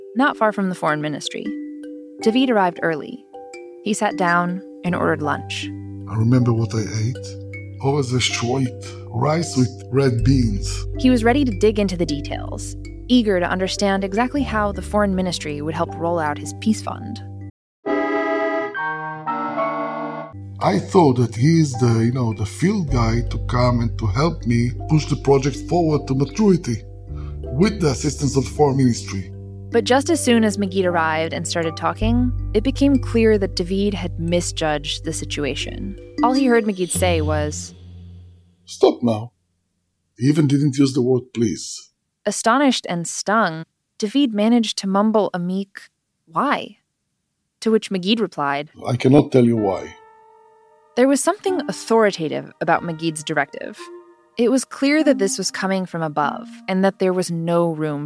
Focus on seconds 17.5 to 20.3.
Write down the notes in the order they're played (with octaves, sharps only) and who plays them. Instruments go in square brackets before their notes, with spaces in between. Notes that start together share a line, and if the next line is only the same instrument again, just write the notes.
[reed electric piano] C4 D4 G4 [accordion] E4 G#4 E5
[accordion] D#3 [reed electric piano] A#5 C#6 G6
[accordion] D#3 A#3 D4 [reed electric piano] G5 A#5 E6
[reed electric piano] E5 C#6